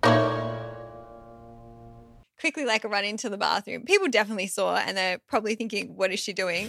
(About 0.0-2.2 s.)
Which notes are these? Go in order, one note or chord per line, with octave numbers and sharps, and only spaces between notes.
A#2 A3 A#3 D#4 E4 A#4 C#5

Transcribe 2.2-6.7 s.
Quickly, like, run into the bathroom. People definitely saw, and they're probably thinking, What is she doing?